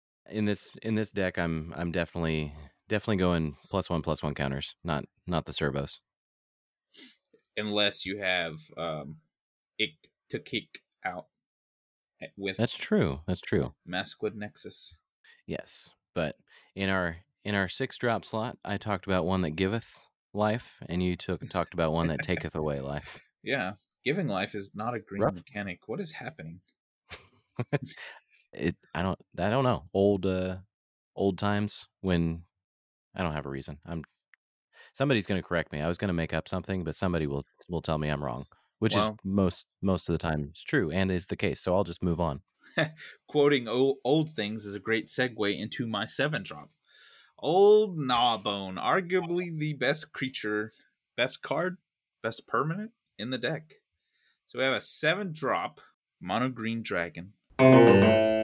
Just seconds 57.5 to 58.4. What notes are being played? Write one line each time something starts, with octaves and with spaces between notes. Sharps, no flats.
C3
A#2
G2
A2